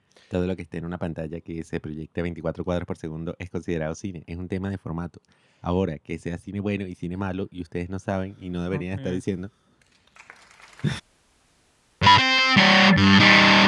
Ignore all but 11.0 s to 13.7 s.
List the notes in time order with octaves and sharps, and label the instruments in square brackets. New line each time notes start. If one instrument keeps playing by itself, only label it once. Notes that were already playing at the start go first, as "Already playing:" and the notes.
[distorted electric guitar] G2 B5
C4
G3 C#5
G2
G3 D#4